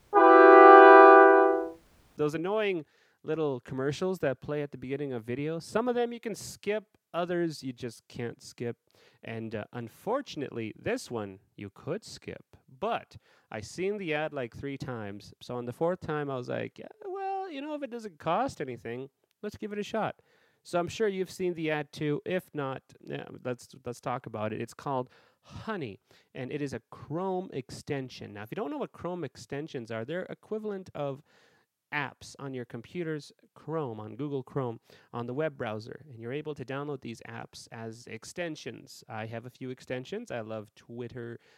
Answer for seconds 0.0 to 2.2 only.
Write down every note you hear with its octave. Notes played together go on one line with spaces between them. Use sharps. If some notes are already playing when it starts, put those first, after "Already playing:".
E4 F#4 G4 B4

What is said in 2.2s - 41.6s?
Those annoying little commercials that play at the beginning of videos. Some of them you can skip, others you just can't skip. And uh, unfortunately, this one you could skip. But I seen the ad like three times. So on the fourth time, I was like, yeah, well, you know, if it doesn't cost anything, let's give it a shot. So I'm sure you've seen the ad too. If not, yeah, let's let's talk about it. It's called Honey, and it is a Chrome extension. Now, if you don't know what Chrome extensions are, they're equivalent of apps on your computer's Chrome, on Google Chrome, on the web browser. And you're able to download these apps as extensions. I have a few extensions. I love Twitter,